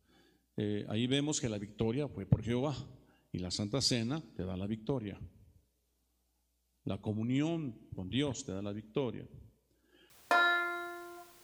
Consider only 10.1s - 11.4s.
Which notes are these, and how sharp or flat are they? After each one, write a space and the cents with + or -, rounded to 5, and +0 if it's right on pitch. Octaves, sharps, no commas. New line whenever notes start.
F4 -5